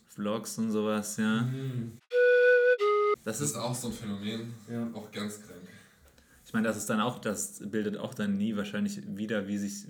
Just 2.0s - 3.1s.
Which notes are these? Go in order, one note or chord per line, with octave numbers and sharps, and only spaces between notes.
B4
G#4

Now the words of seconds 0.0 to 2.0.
Vlogs und sowas, ja. Mhm.